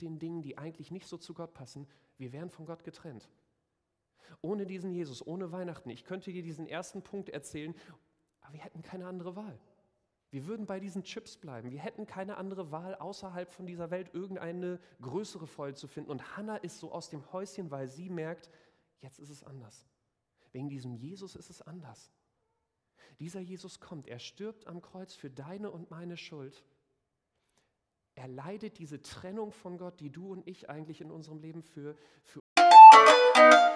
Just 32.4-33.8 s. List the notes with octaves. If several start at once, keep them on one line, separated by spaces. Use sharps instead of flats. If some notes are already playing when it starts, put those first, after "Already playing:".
F4
A5
A3 C#4 D5
B4 D5 D#5
B3 D#4
F5